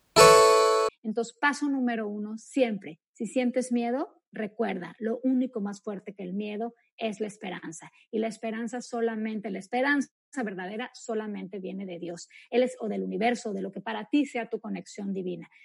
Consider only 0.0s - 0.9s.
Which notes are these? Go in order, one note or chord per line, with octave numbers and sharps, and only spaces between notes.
E4 A4 B4 C#5